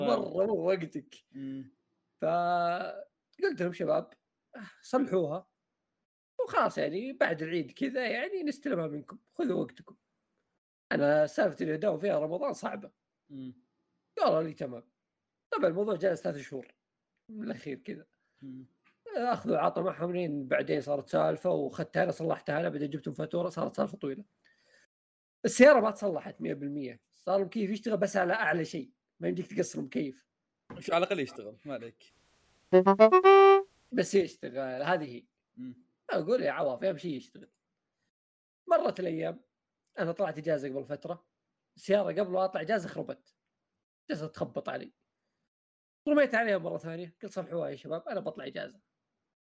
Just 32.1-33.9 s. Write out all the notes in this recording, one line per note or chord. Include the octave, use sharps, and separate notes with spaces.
F#3
G3
A3
F#4
G4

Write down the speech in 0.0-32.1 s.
مرة مو وقتك. فقلت لهم شباب صلحوها. وخلاص يعني بعد العيد كذا يعني نستلمها منكم. خذوا وقتكم. أنا سالفه اللي اداوم فيها رمضان صعبة. قالوا لي تمام. طبعا الموضوع جلس ثلاث شهور. من الأخير كذا. أخذوا عطى معهم لين بعدين صارت سالفة وأخذتها أنا صلحتها أنا بعدين جبتهم فاتورة صارت سالفة طويلة. السيارة ما تصلحت 100% صار المكيف يشتغل بس على أعلى شيء. ما يمديك تقصر المكيف شو على الأقل يشتغل ما عليك.